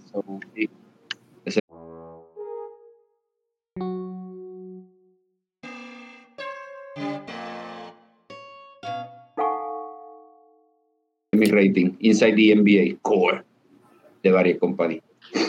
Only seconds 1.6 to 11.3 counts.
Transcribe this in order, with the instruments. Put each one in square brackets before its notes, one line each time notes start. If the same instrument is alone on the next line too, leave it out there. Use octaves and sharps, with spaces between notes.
[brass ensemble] E2
G#4 A#4
[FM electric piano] F#3 F#4
[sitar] A#3
C5 C#5
C#3 G3
F2 A#2 A3
[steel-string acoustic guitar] C#5
B2 C#4 F5
[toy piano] D#4 A4 F5 F#5 G#5 C#6